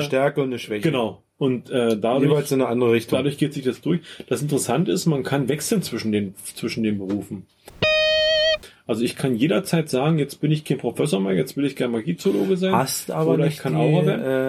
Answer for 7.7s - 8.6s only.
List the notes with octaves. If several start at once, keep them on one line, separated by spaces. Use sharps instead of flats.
D#5